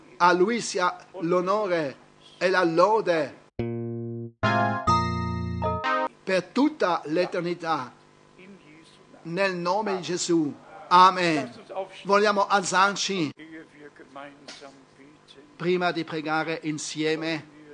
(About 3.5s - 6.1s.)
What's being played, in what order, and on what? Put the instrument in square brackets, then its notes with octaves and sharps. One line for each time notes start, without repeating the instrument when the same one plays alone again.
[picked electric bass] A#2
[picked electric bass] A2 G#3 [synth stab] C3 F4 G#5 [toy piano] E5
[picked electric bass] F2 A#2 F3 [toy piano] A#5 D#6 [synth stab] A#6 C7 E7
[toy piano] A4 D#5 A#5
[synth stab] C4 D#4